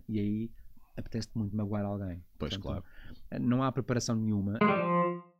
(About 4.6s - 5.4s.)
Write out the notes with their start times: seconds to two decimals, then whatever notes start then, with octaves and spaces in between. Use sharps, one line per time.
4.61 G#3
4.68 G3
4.76 F3